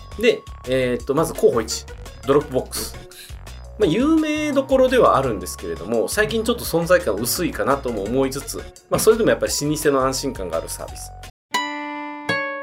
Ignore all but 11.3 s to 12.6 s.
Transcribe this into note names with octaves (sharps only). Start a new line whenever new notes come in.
D4 B5
C#5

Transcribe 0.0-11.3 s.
で、えーっと、まず候補1、Dropbox。まあ、有名どころではあるんですけれども、最近ちょっと存在感薄いかなとも思いつつ、まあ、それでもやっぱり老舗の安心感があるサービス。